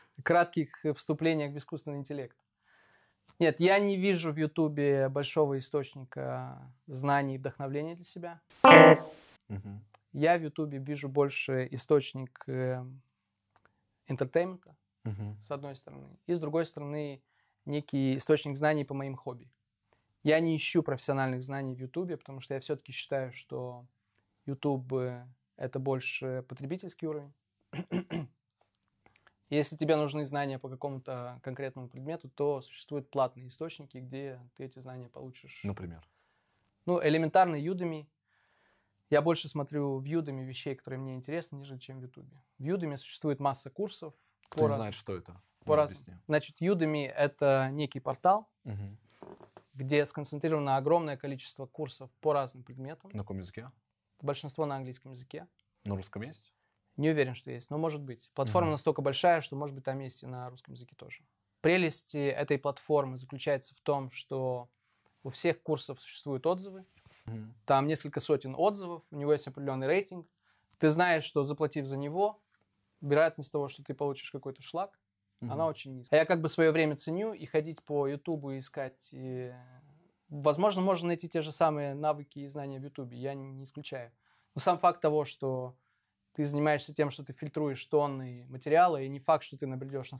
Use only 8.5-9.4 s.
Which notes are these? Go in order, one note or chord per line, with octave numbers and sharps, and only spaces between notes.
D#3 E3 C4 D4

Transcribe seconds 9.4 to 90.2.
Мгм. Я в Ютубе вижу больше источник entertainment а, Мгм. с одной стороны, и с другой стороны некий источник знаний по моим хобби. Я не ищу профессиональных знаний в Ютубе, потому что я все-таки считаю, что YouTube э, это больше потребительский уровень. Если тебе нужны знания по какому-то конкретному предмету, то существуют платные источники, где ты эти знания получишь. Например. Ну, элементарно Udemy. Я больше смотрю в Udemy вещей, которые мне интересны, нежели чем в YouTube. В Udemy существует масса курсов. Кто не разным, знает, что это? По разным. Значит, Udemy— это некий портал, угу. где сконцентрировано огромное количество курсов по разным предметам. На каком языке? Большинство на английском языке. На русском есть? Не уверен, что есть, но может быть. Платформа угу. настолько большая, что, может быть, там есть и на русском языке тоже. Прелесть этой платформы заключается в том, что у всех курсов существуют отзывы. Угу. Там несколько сотен отзывов, у него есть определенный рейтинг. Ты знаешь, что заплатив за него, вероятность того, что ты получишь какой-то шлак, угу. она очень низкая. А я как бы свое время ценю и ходить по Ютубу и искать... И... Возможно, можно найти те же самые навыки и знания в Ютубе, я не исключаю. Но сам факт того, что ты занимаешься тем, что ты фильтруешь тонны материала, и не факт, что ты набредешь на